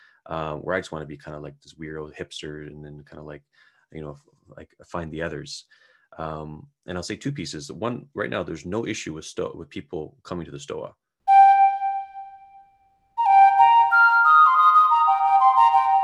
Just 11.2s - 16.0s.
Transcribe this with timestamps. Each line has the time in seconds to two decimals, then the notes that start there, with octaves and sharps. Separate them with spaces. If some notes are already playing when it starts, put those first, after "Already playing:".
11.28 G5
13.18 A#5
13.26 G5
13.59 A#5
13.92 F6
14.25 D#6
14.46 C6
14.58 D#6
14.75 D#6
14.91 A#5
15.07 G5
15.24 G5
15.40 C6
15.56 A#5
15.73 G5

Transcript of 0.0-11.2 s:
Um, where I just want to be kind of like this weird old hipster, and then kind of like you know like find the others. Um, and I'll say two pieces. One, right now, there's no issue with Stoa with people coming to the Stoa.